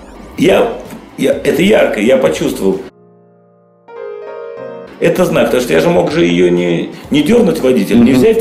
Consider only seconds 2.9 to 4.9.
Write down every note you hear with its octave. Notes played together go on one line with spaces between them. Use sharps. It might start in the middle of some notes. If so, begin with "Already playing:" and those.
Already playing: A#2 F3 G#3
A#4
G#4 C5
D#5
A#4 C#5
C3 F#3 A#3 C5 D#5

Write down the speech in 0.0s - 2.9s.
я, я, это ярко, я почувствовал.